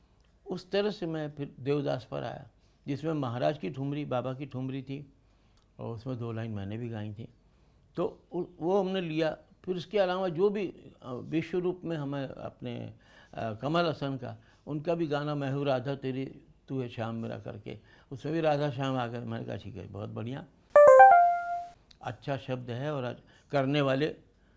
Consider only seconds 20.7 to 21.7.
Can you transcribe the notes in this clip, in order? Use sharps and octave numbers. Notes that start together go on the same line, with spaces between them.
D5
C5
G5
F5